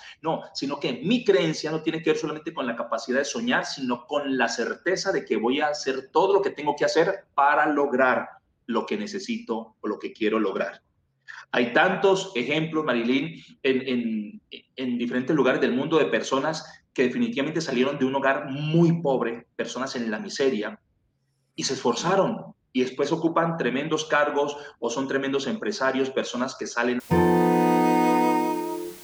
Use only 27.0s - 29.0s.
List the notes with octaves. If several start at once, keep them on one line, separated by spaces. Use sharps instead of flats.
F3 B3 D#4 A4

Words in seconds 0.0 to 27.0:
No, sino que mi creencia no tiene que ver solamente con la capacidad de soñar, sino con la certeza de que voy a hacer todo lo que tengo que hacer para lograr lo que necesito o lo que quiero lograr. Hay tantos ejemplos, Marilyn, en, en diferentes lugares del mundo de personas que definitivamente salieron de un hogar muy pobre, personas en la miseria, y se esforzaron, y después ocupan tremendos cargos o son tremendos empresarios, personas que salen